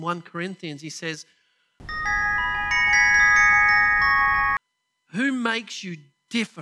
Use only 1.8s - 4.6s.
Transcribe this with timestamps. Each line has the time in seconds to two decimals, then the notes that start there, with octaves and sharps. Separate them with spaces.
1.89 D#6 A#6
2.05 G#5 G#6 B6
2.22 G#5
2.38 B5
2.55 G#5
2.71 B5 A#6 C#7
2.87 G#5
2.93 G#6 B6
3.04 B5
3.14 G#6 B6
3.20 D#6
3.36 G#5 A#6 C#7
3.52 G#5
3.69 G#5 A#6
3.85 G#5
4.01 C#6 A#6
4.18 G#5
4.34 G#5